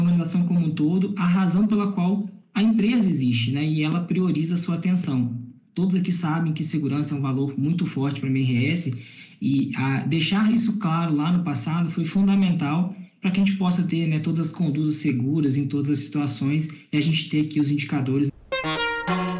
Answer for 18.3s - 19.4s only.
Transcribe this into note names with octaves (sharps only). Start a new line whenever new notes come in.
C5
D#3
A#4
F3